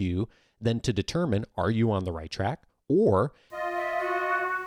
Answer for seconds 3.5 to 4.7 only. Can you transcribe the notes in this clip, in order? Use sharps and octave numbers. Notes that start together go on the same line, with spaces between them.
F4 D#5
E5
F#4